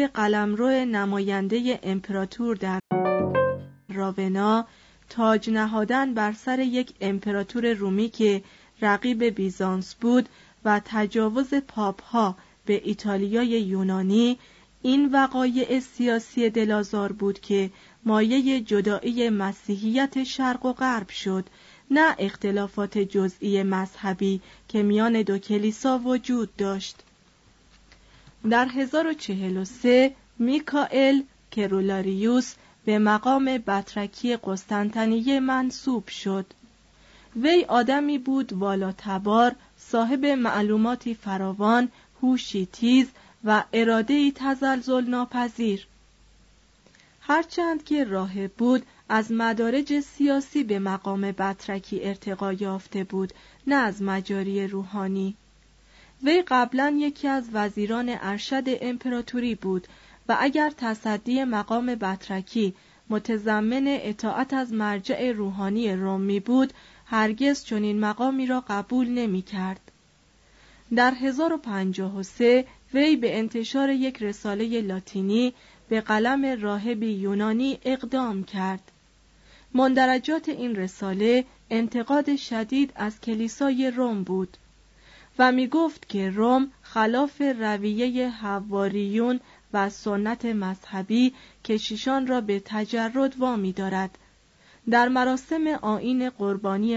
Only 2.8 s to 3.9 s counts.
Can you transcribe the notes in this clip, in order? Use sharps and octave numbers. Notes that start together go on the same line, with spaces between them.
F#3 F#5
D5
F#1
C5